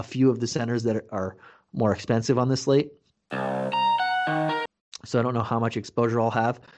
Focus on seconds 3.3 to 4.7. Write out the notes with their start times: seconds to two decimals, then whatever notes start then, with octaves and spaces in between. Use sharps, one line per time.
3.33 C2
3.73 A#5
4.00 F#5
4.27 D#3
4.49 A#4